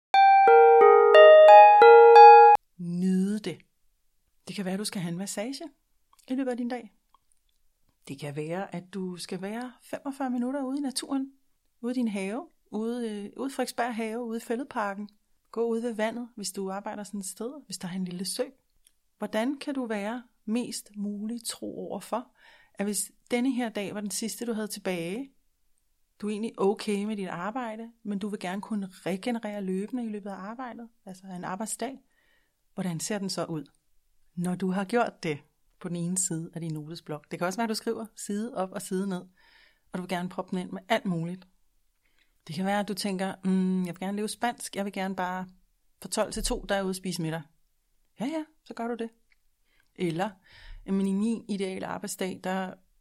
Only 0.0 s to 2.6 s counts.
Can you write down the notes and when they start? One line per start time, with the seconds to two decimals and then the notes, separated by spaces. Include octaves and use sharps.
0.14 G5
0.48 A#4
0.81 G#4
1.15 D#5
1.48 G#5
1.82 A#4
2.16 G#5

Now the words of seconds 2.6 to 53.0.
nyde det. Det kan være, at du skal have en massage i løbet af din dag. Det kan være, at du skal være 45 minutter ude i naturen, ude i din have, ude, øh, ude i Frederiksberg have, ude i Fælledparken. Gå ud ved vandet, hvis du arbejder sådan et sted, hvis der er en lille sø. Hvordan kan du være mest muligt tro over for, at hvis denne her dag var den sidste, du havde tilbage, du er egentlig okay med dit arbejde, men du vil gerne kunne regenerere løbende i løbet af arbejdet, altså en arbejdsdag, hvordan ser den så ud? Når du har gjort det på den ene side af din notesblok. Det kan også være, at du skriver side op og side ned, og du vil gerne proppe den ind med alt muligt. Det kan være, at du tænker, mm, jeg vil gerne leve spansk, jeg vil gerne bare fra 12 til 2, der er ude og spise middag. Ja, ja, så gør du det. Eller, men i min ideale arbejdsdag, der